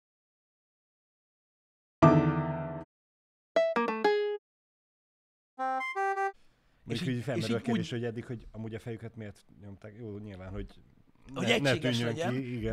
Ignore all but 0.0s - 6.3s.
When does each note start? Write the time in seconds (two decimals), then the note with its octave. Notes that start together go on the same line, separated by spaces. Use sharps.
2.02 E2 D3 D#3 E5 D6
3.56 E5
3.76 A#3
3.88 A3
4.04 G#4
5.59 C4
5.80 C6
5.96 G4
6.16 G4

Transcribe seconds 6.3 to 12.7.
Még így- így, és felmerül a így kérdés, úgy- hogy eddig, hogy amúgy a fejüket miért nyomták. Jó, nyilván, hogy Hogy ne, ne egységes tűnjön legyen, ki, igen.